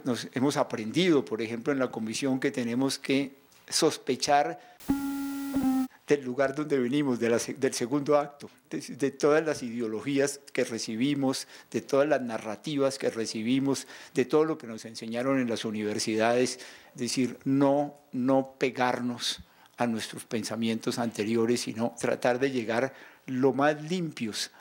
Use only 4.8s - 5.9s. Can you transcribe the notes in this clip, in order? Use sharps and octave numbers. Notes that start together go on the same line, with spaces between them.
C#4
C#4
C4